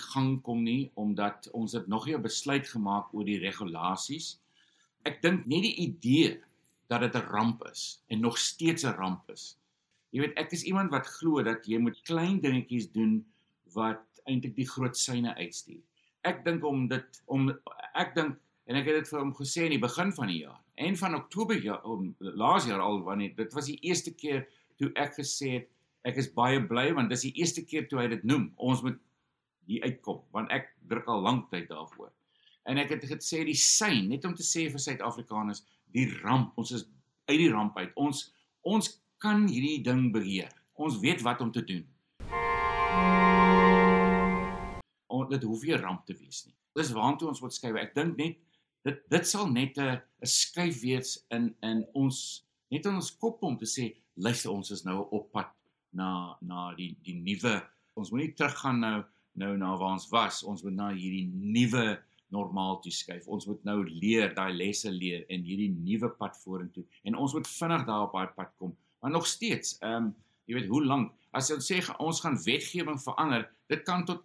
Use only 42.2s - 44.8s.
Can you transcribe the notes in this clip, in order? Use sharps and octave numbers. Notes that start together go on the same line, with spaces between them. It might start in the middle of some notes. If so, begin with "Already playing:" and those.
G4 G#4 A#4 F5 A5 C6
F#3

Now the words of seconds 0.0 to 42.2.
gang kom nie omdat ons het nog nie 'n besluit gemaak oor die regulasies. Ek dink nie die idee dat dit 'n ramp is en nog steeds 'n ramp is. Jy weet, ek is iemand wat glo dat jy moet klein dingetjies doen wat eintlik die groot syne uitstuur. Ek dink om dit om ek dink en ek het dit vir hom gesê in die begin van die jaar. En van Oktober ja om laas jaar al wanneer dit was die eerste keer toe ek gesê het ek is baie bly want dis die eerste keer toe hy dit noem. Ons moet hier uitkom want ek druk al lank tyd daarvoor. En ek het gesê die sein net om te sê vir Suid-Afrikaners die ramp ons is uit die ramp uit. Ons ons kan hierdie ding beheer. Ons weet wat om te doen.